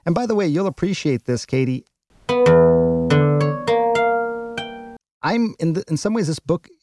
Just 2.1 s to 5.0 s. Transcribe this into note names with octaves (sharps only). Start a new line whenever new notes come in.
B3
E2
D3
C#5
A#3
F5
G5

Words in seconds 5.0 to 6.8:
I'm in the, in some ways this book.